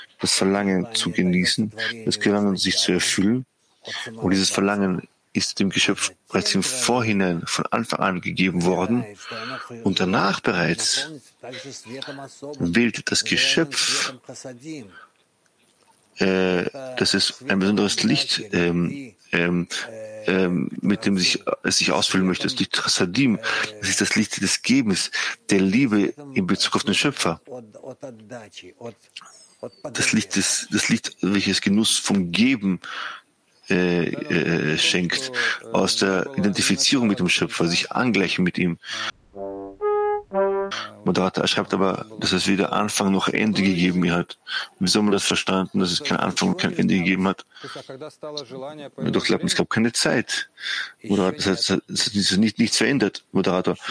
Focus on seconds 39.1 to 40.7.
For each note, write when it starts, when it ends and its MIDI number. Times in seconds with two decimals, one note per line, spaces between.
39.34 39.69 43
39.82 40.16 68
40.33 40.67 55